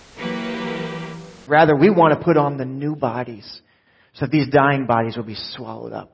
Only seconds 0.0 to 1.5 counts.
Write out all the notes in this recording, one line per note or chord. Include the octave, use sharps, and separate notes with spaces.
E3 F#3 A#3 G4 A#4 B4